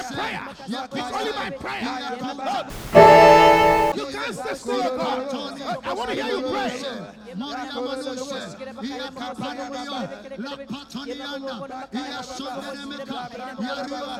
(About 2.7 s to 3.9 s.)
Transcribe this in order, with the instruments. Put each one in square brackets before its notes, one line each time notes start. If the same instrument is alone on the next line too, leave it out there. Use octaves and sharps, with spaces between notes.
[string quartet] E3 A4 [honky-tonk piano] G#4 D5 E5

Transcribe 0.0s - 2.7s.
prayer. It's only my prayer. Lord,